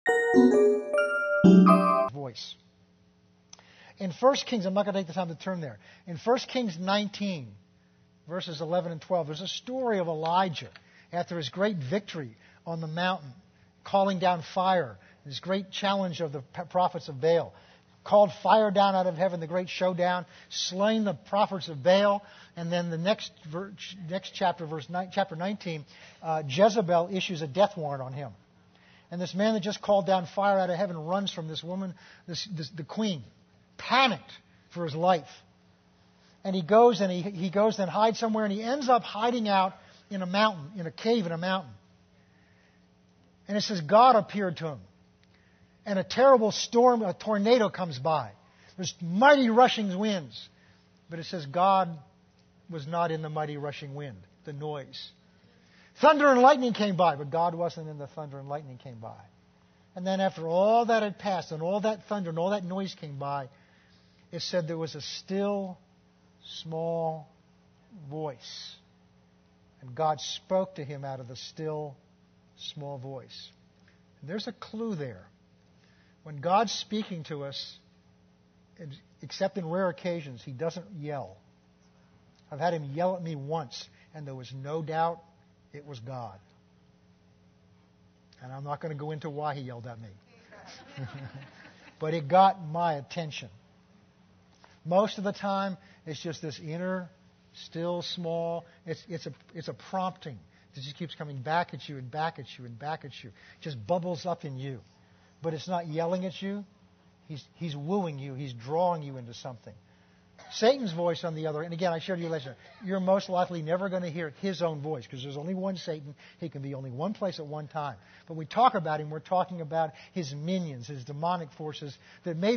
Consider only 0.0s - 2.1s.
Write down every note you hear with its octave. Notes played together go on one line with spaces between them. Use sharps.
A#4 F#5 A#6
B3 C4 F#4
G#4 D5
D5 F6
F#3 G#3 D4 E4 G4
D5 E5 G5 C6 D6 D#6